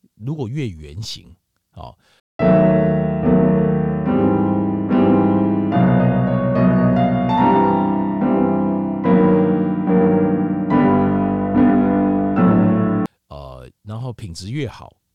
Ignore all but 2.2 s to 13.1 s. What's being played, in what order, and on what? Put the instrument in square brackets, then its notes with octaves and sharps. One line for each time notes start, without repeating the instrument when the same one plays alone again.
[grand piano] D#2 D#3 F#3 A3 E5
D#2 D#3 F#3 A3
G#2 E3 G3 C4
G#2 E3 G3 C4
C2 B2 F#3 F5
D#5
C#5
C2 B2 F#3 D#5
F5
A5
G2 E3 G3 C4 A#5
G2 E3 G3 C4
G2 D#3 F#3 A#3 B5
G2 D#3 F#3 A#3
G1 G2 D3 G3 B3 B5
G1 G2 D3 G3 B3
A#1 A2 F#3 A3 E6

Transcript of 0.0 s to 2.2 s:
如果越原型，哦，